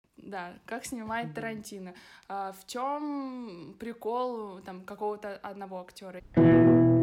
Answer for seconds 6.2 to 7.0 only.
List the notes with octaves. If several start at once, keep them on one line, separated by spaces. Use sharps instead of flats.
B2 E3
B2
B2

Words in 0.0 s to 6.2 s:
Да, как снимает Тарантино. А, в чем прикол там какого-то одного актера?